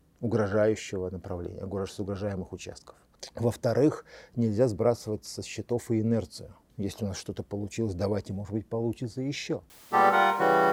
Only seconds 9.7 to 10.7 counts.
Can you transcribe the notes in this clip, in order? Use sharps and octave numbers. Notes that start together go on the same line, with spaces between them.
A#2 G3 G#3 B3 G4 A4
G3 F4 A#4 F#5
C#3 E3 G3 F#4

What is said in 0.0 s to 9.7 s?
угрожающего направления, угрожаемых участков. Во-вторых, нельзя сбрасывать со счетов и инерцию. Если у нас что-то получилось, давайте, может быть, получится еще.